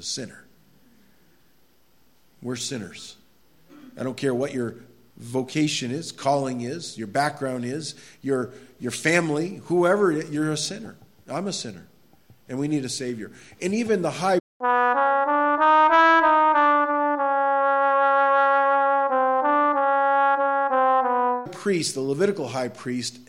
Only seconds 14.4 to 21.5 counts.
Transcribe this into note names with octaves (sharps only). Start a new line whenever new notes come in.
B3
C#4
D4
D#4
E4
D#4
D4
D4
C#4
C4
D4
C#4
C#4
C4
B3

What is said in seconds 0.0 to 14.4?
a sinner. We're sinners. I don't care what your vocation is, calling is, your background is, your, your family, whoever, you're a sinner. I'm a sinner. And we need a Savior. And even the high